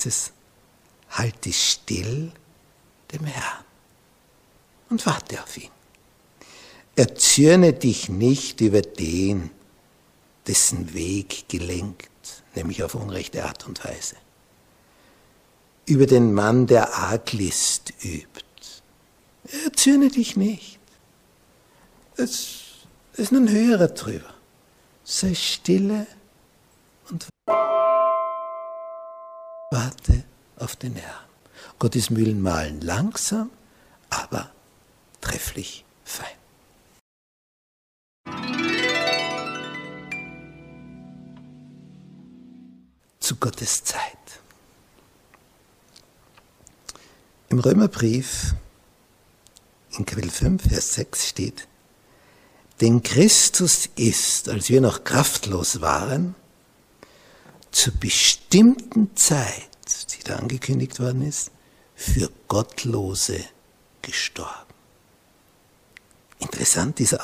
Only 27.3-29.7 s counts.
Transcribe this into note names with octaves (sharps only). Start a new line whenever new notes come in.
E5 C6 D6